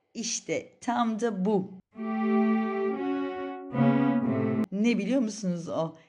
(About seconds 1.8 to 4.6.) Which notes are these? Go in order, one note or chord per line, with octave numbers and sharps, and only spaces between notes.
A3 G4
C#4 F#4
C#3 A#3 B3 C#4
A2 C3 A3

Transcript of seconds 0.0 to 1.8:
işte tam da bu.